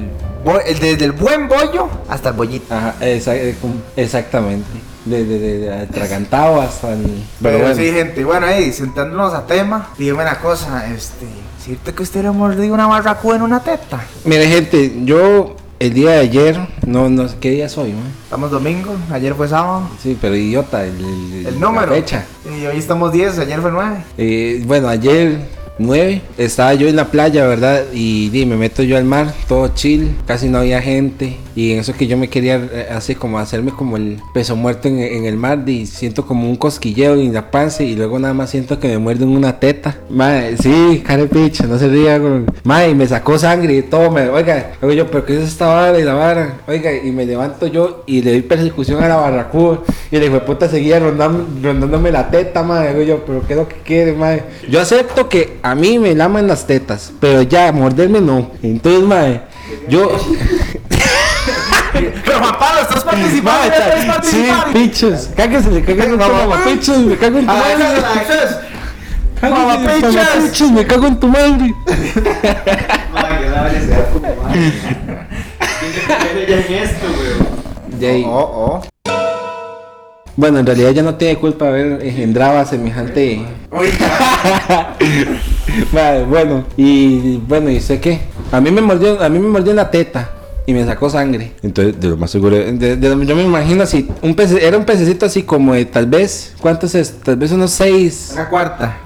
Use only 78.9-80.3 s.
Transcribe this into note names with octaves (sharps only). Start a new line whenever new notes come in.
A#4 B4 E5